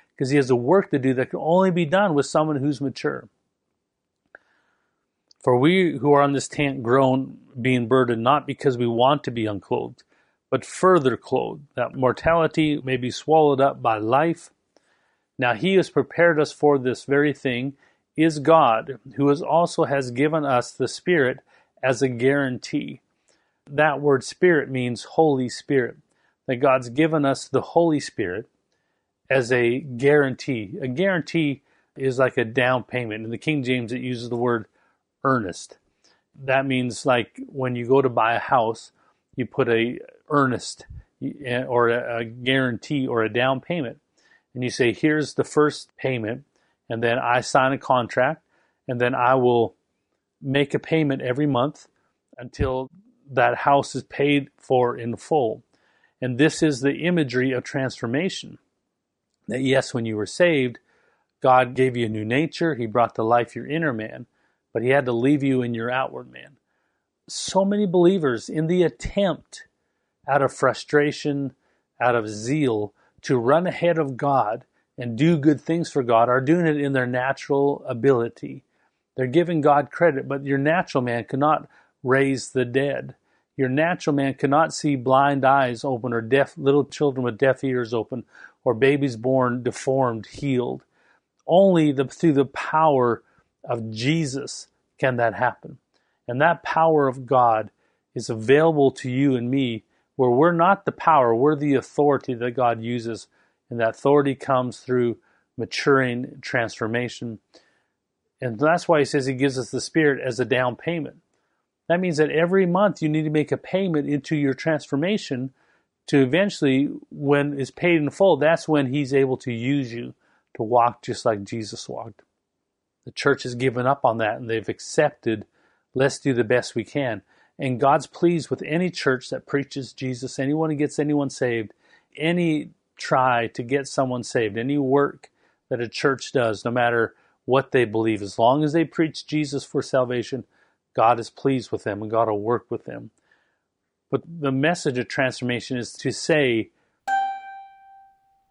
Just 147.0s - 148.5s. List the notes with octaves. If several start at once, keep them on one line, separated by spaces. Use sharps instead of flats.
G5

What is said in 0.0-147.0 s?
because he has a work to do that can only be done with someone who's mature. For we who are on this tent groan, being burdened, not because we want to be unclothed, but further clothed, that mortality may be swallowed up by life. Now he has prepared us for this very thing is God, who also has given us the Spirit as a guarantee. That word Spirit means Holy Spirit. That God's given us the Holy Spirit as a guarantee. A guarantee is like a down payment. In the King James, it uses the word earnest. That means like when you go to buy a house, you put a earnest eh, or a guarantee or a down payment and you say, here's the first payment, and then I sign a contract, and then I will make a payment every month until that house is paid for in full. And this is the imagery of transformation. That yes, when you were saved, God gave you a new nature, He brought to life your inner man, but He had to leave you in your outward man. So many believers, in the attempt, out of frustration, out of zeal, to run ahead of God and do good things for God are doing it in their natural ability. They're giving God credit, but your natural man cannot raise the dead. Your natural man cannot see blind eyes open or deaf little children with deaf ears open or babies born deformed healed. Only the, through the power of Jesus can that happen. And that power of God is available to you and me where we're not the power, we're the authority that God uses. And that authority comes through maturing transformation. And that's why he says he gives us the Spirit as a down payment. That means that every month you need to make a payment into your transformation to eventually, when it's paid in full, that's when he's able to use you to walk just like Jesus walked. The church has given up on that and they've accepted, let's do the best we can. And God's pleased with any church that preaches Jesus, anyone who gets anyone saved, any try to get someone saved, any work that a church does, no matter what they believe, as long as they preach Jesus for salvation, God is pleased with them and God will work with them. But the message of transformation is to say,